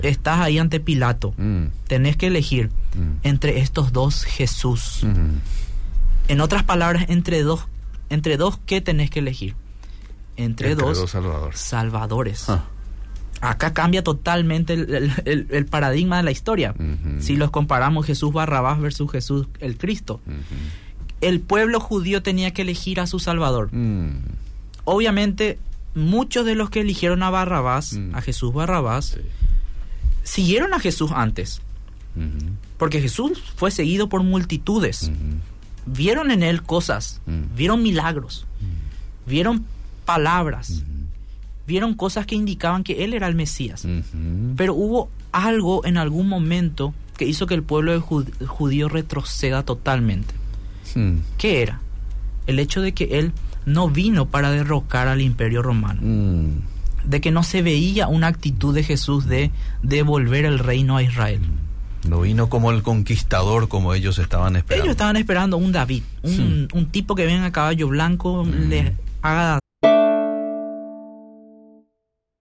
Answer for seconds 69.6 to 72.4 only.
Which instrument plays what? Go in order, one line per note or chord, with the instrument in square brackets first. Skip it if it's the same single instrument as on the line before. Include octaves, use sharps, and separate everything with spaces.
[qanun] A3 D4 E5 D6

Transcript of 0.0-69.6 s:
estás ahí ante Pilato, mm, tenés que elegir entre estos dos Jesús. En otras palabras, entre dos, entre dos, ¿qué tenés que elegir? Entre, Entre dos, dos salvadores. salvadores. Ah, Acá cambia totalmente el, el- el- el paradigma de la historia. Si los comparamos Jesús Barrabás versus Jesús el Cristo. El pueblo judío tenía que elegir a su Salvador. Mm, Obviamente, muchos de los que eligieron a Barrabás, Mm. a Jesús Barrabás, sí. siguieron a Jesús antes. Ujú. Porque Jesús fue seguido por multitudes. Ujú. Vieron en él cosas, Mm. vieron milagros, vieron palabras, Ujú. vieron cosas que indicaban que él era el Mesías. Pero hubo algo en algún momento que hizo que el pueblo judío retroceda totalmente. Mm, ¿Qué era? El hecho de que él no vino para derrocar al imperio romano, mm, de que no se veía una actitud de Jesús de devolver el reino a Israel. No vino como el conquistador como ellos estaban esperando. Ellos estaban esperando un David, un, un tipo que venga a caballo blanco, le haga